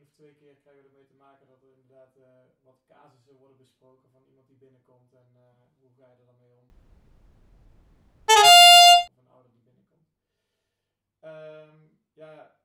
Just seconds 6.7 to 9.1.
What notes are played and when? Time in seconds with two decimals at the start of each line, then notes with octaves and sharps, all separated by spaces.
8.29 A4
8.36 G#4
8.43 F5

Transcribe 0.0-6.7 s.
of twee keer krijgen we ermee te maken dat er inderdaad eh, wat casussen worden besproken van iemand die binnenkomt en eh, hoe ga je er dan mee om,